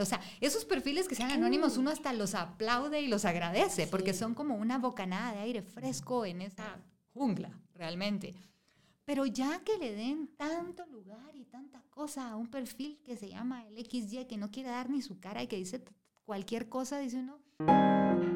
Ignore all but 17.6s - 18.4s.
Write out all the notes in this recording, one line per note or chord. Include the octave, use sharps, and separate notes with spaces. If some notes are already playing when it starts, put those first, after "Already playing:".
Already playing: D#3
G3 C4 D#4 G#5
F3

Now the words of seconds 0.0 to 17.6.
O sea, esos perfiles que sean anónimos, uno hasta los aplaude y los agradece, porque son como una bocanada de aire fresco en esa jungla, realmente. Pero ya que le den tanto lugar y tanta cosa a un perfil que se llama el XY, que no quiere dar ni su cara y que dice cualquier cosa, dice uno,